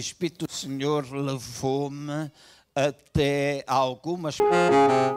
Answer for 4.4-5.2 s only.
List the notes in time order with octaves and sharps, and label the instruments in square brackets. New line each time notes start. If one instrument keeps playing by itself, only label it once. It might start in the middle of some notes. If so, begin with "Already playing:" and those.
Already playing: [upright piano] G#4
[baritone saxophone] F3
[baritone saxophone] C#3 [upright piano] G#4
[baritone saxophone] C3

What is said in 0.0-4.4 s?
Espírito do Senhor levou-me até algumas